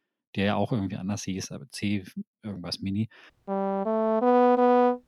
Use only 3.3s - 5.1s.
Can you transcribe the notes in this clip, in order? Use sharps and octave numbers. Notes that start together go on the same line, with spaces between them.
G3
A3
B3
B3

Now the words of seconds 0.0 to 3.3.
der ja auch irgendwie anders hieß, aber C irgendwas Mini,